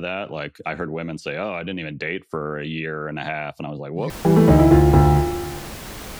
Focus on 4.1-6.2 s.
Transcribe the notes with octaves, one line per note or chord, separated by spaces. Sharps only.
E3 G3
A3
D2 D#4
E4
D2 F4
D2 F4